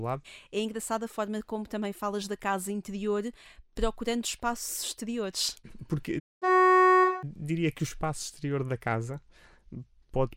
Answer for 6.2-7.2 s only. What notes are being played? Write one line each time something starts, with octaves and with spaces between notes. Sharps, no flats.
F#4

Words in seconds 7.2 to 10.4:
diria que o espaço exterior da casa pode